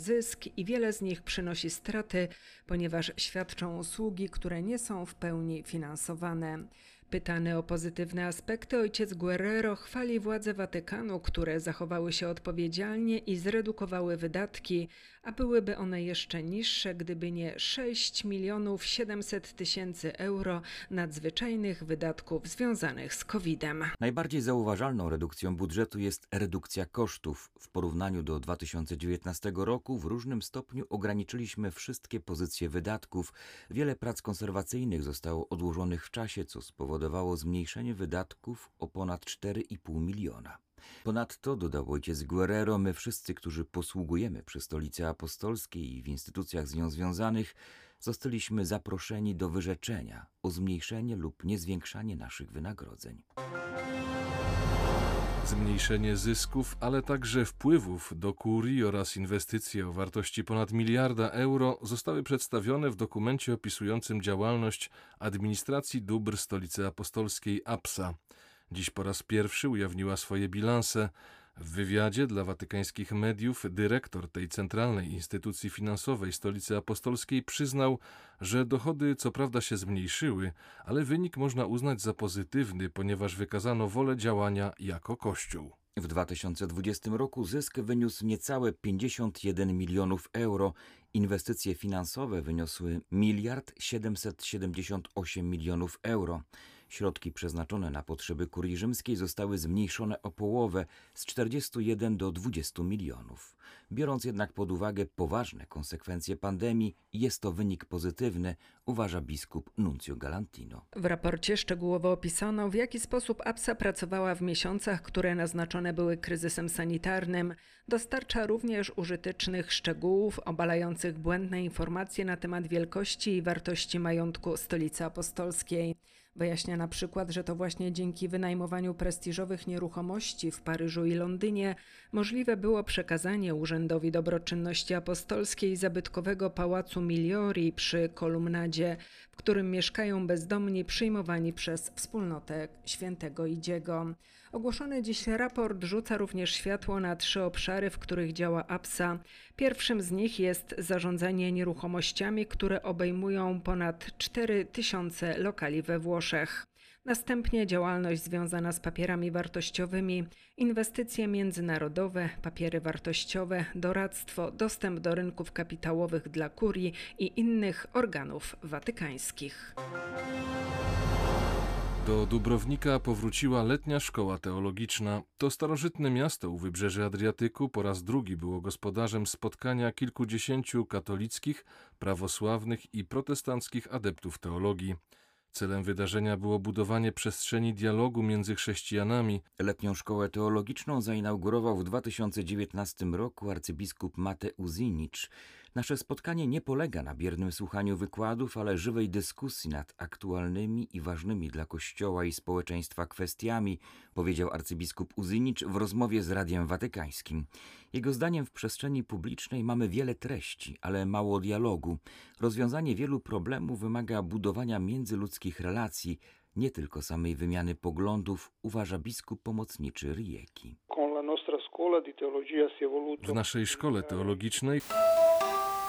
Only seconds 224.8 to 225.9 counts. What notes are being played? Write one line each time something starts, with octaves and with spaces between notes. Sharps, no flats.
E5
E4
G4